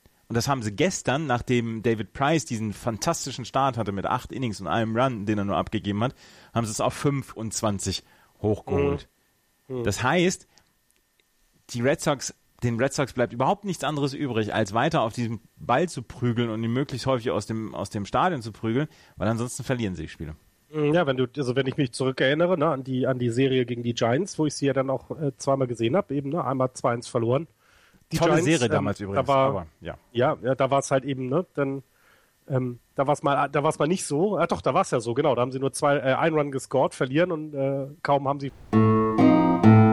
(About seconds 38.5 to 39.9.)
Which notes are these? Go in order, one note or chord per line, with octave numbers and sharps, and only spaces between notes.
A2
F3 C4 D#4
A2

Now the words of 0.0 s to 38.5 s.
Und das haben sie gestern, nachdem David Price diesen fantastischen Start hatte mit acht Innings und einem Run, den er nur abgegeben hat, haben sie es auf 25 hochgeholt. Mhm. Mhm. Das heißt, die Red Sox, den Red Sox bleibt überhaupt nichts anderes übrig, als weiter auf diesem Ball zu prügeln und ihn möglichst häufig aus dem, aus dem Stadion zu prügeln, weil ansonsten verlieren sie die Spiele. Mhm, ja, wenn du, also wenn ich mich zurückerinnere, ne, an die, an die Serie gegen die Giants, wo ich sie ja dann auch äh, zweimal gesehen habe, eben, ne, einmal 2-1 verloren die Tolle Giants, Serie ähm, damals übrigens. Da war, aber, ja. ja, ja, da war es halt eben, ne, dann ähm, da war es mal, da war es mal nicht so. Ja, doch, da war es ja so, genau. Da haben sie nur zwei, äh, ein Run gescored, verlieren und äh, kaum haben sie